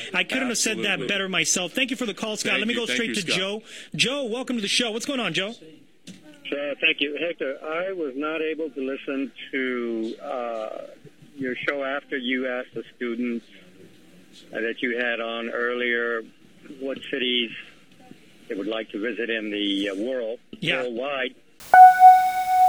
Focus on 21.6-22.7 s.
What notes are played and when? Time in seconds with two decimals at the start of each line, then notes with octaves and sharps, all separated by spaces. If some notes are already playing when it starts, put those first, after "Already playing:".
21.74 F#5